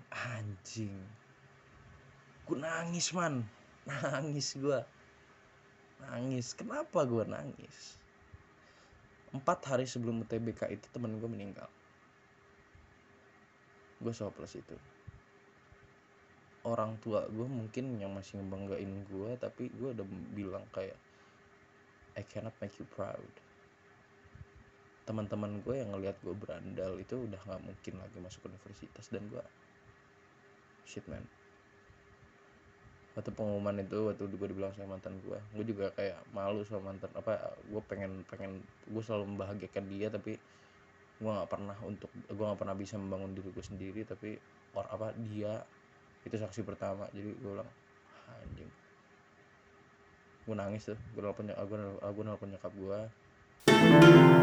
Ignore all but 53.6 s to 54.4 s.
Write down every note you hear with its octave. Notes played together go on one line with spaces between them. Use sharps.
A3 A4
E3
D3
F4
C3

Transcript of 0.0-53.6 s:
Anjing. Gue nangis man. Nangis gue nangis. Kenapa gue nangis? Empat hari sebelum UTBK itu temen gue meninggal gue plus itu. Orang tua gue mungkin yang masih ngebanggain gue tapi gue udah bilang kayak I cannot make you proud. Teman-teman gue yang ngelihat gue berandal itu udah nggak mungkin lagi masuk universitas dan gue shit man. Waktu pengumuman itu waktu gue dibilang sama mantan gue gue juga kayak malu sama mantan apa gue pengen pengen gue selalu membahagiakan dia tapi gue nggak pernah untuk gue nggak pernah bisa membangun diri gue sendiri tapi or apa dia itu saksi pertama. Jadi gue bilang anjing. Gue nangis tuh gue nelfon gue gue nelfon nyokap gue